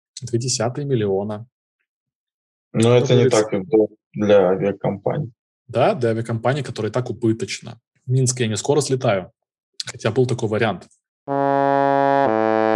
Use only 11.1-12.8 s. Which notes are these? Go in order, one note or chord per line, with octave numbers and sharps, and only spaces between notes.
C#3
A2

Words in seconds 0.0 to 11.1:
20 миллиона. Но это, это не так для авиакомпаний. Да, для авиакомпаний, которые так убыточно. В Минске я не скоро слетаю, хотя был такой вариант